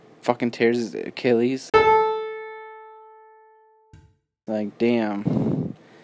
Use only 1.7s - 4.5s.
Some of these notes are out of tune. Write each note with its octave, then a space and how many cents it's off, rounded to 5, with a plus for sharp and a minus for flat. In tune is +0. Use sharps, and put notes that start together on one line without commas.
A4 -10